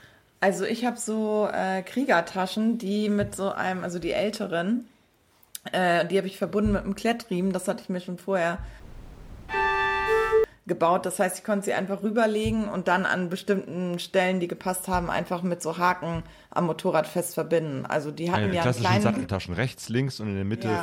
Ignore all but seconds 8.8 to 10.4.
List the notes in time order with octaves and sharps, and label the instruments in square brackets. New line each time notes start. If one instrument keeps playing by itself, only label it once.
[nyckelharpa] G4 A5
[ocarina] A4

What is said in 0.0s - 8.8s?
Also ich habe so äh, Kriegertaschen, die mit so einem, also die älteren, äh, die habe ich verbunden mit einem Klettriemen. Das hatte ich mir schon vorher